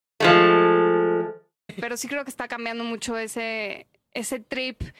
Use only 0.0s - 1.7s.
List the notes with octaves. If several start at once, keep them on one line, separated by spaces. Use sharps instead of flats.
F3 G#3 A3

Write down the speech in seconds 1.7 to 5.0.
Este, pero sí creo que está cambiando mucho ese ese trip